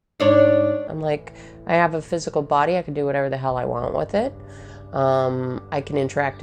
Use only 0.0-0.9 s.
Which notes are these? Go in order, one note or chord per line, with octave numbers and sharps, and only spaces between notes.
G#2 D4 C#5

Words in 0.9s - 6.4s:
I'm like, I have a physical body, I can do whatever the hell I want with it. Um, I can interact